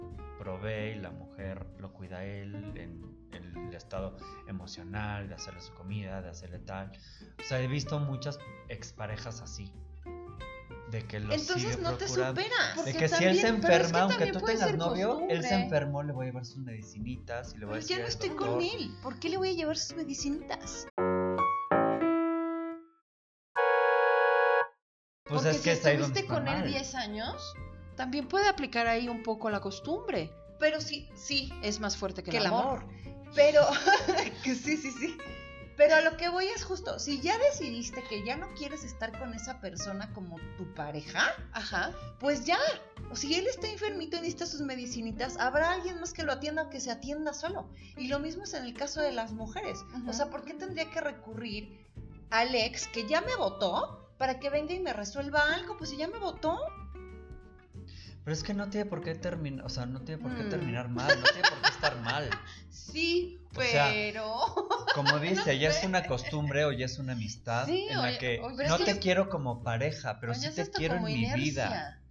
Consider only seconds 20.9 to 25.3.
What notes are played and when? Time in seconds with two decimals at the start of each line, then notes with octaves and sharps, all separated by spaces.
20.98 F#2
21.38 C#6
21.72 A1
22.01 E4
23.56 A#4 B4 C#5 F#5 G#5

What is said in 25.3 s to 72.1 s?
Pues Porque es que si estuviste con él mal. 10 años, también puede aplicar ahí un poco la costumbre. Pero sí, sí, Es más fuerte que, que el amor. Pero, que sí, sí, sí. Pero a lo que voy es justo, si ya decidiste que ya no quieres estar con esa persona como tu pareja, Ajá. pues ya. O si él está enfermito y necesita sus medicinitas, habrá alguien más que lo atienda o que se atienda solo. Y lo mismo es en el caso de las mujeres. O sea, ¿por qué tendría que recurrir al ex que ya me votó para que venga y me resuelva algo? Pues si ya me votó. Pero es que no tiene por qué terminar, o sea, no tiene por qué Mm. terminar mal, no tiene por qué estar mal. Sí, O sea, pero. Como dice, ya es una costumbre o ya es una amistad Sí, en la que oye, no te quiero como pareja, pero sí te quiero en mi vida.